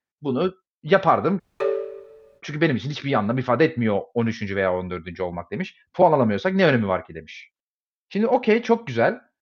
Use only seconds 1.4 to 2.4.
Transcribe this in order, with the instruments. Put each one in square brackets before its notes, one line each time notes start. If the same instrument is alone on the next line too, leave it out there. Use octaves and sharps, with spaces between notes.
[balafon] G4 A4 C#5 D5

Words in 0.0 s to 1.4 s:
bunu yapardım.